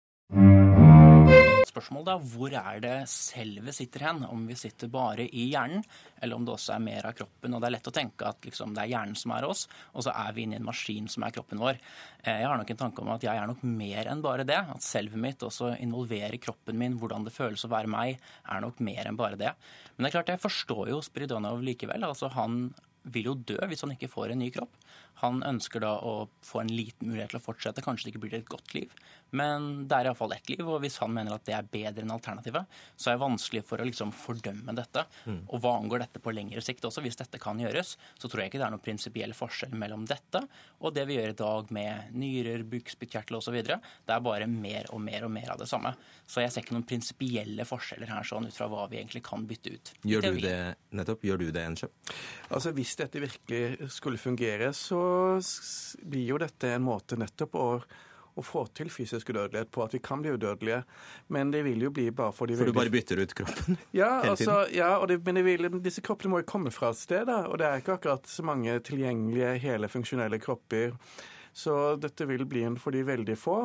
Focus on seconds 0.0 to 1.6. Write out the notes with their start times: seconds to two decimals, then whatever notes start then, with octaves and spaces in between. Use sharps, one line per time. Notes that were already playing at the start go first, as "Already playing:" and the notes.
0.33 G2
0.72 D#2
1.28 C5